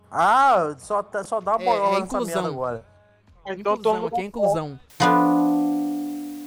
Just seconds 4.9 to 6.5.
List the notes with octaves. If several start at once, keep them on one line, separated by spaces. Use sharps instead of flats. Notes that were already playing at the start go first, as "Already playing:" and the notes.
F3 B3 D4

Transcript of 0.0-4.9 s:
Ah, só, tá- só dá uma É- boiola é nessa inclusão. merda agora. Então todo inclusão, mundo aqui é inclusão.